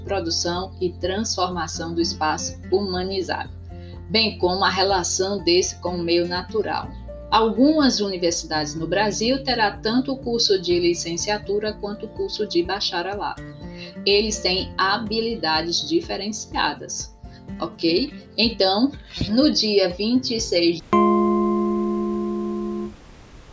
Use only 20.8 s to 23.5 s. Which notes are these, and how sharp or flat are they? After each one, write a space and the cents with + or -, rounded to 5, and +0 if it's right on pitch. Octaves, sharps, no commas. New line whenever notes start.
G#3 +15 F4 +0 C6 +0